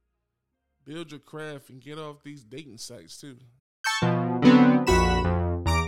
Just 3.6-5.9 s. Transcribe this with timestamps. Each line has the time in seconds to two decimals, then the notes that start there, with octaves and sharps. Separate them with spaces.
3.84 A5 C#6 E6 G6
4.02 B2 F3
4.42 D3 F#3 B3 C4
4.87 A#1 F2 F#4 B5 E7
5.24 F2
5.66 E2 A#5 D6 D7